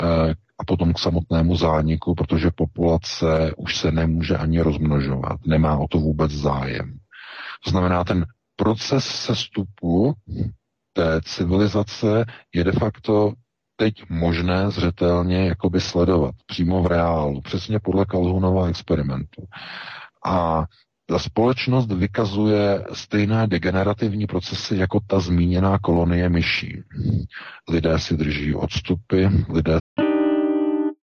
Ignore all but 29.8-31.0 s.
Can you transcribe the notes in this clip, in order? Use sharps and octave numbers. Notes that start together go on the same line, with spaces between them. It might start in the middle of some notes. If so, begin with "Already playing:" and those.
D4 D#4 G4